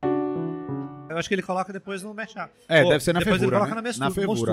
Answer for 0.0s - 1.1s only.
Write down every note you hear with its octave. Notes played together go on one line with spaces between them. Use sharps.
C#3 D4 F#4
E3
C#3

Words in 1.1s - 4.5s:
Eu acho que ele coloca depois no mashup. É, Ou deve ser na depois fervura, ele coloca né? na, mestura, Na fervura.